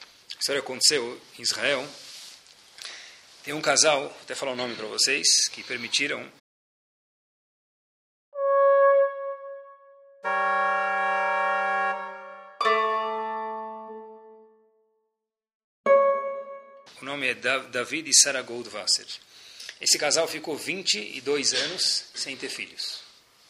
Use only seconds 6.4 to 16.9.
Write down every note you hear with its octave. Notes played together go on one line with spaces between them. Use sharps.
C#5
G3 A#4 C#5
A3 D6
C#5